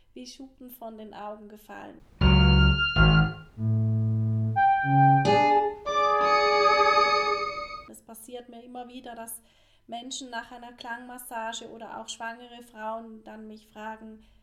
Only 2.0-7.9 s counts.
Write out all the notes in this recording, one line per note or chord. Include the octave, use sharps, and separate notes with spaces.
C#2 F#3 F6
G#1
A2
G5
C#3
D4 G#4 A5
G#4 D5 D6
D#6 C#7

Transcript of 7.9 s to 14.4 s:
Es passiert mir immer wieder, dass Menschen nach einer Klangmassage oder auch schwangere Frauen dann mich fragen,